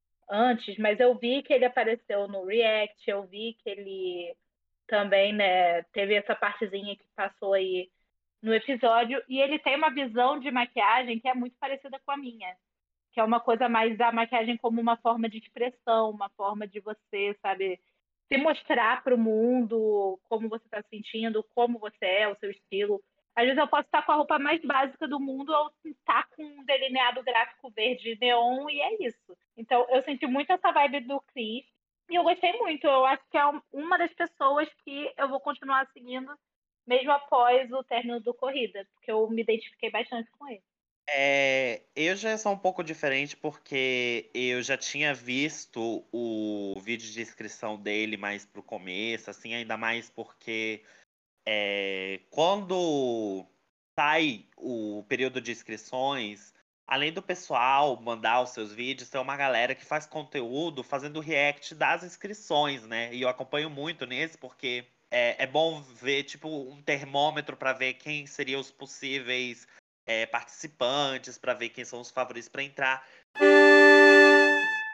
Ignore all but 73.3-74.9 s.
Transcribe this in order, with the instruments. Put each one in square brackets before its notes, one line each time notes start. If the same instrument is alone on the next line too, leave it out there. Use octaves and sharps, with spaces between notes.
[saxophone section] D4 G4 [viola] A5